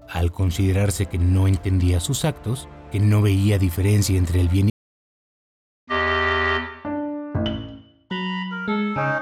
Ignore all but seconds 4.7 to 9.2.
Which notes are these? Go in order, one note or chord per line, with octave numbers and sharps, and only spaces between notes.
E2 G4 D#5
D4
A1
F#7
F#3 A#5 B5
A#4
G#3 A4
C#3 C#4 D#4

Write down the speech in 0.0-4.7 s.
al considerarse que no entendía sus actos, que no veía diferencia entre el bien